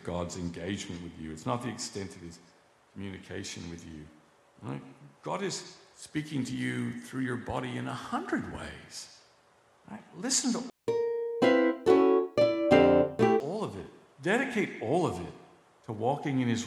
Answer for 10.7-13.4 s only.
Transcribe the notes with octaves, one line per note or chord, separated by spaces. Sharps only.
A#4
C4 E4 B4 E5 F5
C#4 E4 F#4 A4
E4 D5
F2 D3 C4 G4 F5
A3 E4 G4